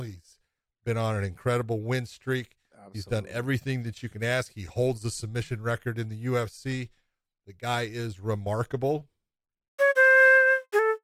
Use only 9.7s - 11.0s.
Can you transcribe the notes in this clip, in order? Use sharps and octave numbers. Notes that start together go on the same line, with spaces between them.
C#5
C5
G#4
A4